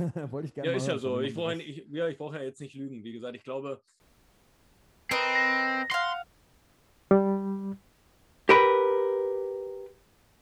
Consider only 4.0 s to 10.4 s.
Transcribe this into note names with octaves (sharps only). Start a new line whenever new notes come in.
C4 A#4 B4 D#5
A#6
F5 F#5 C6
G3
G4 A#4 B4